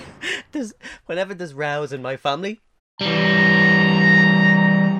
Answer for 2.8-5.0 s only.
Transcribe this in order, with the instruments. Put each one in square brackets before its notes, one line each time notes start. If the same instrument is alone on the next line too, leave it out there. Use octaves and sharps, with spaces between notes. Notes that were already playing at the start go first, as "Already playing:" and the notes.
[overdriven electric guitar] E3 G3 [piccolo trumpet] A#5